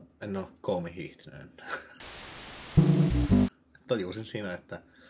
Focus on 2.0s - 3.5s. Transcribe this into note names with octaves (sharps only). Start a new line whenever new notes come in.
D3 D#3 F3 F#3
B1 D4
G1 G2 G3 B3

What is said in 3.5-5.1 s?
Tajusin siinä, että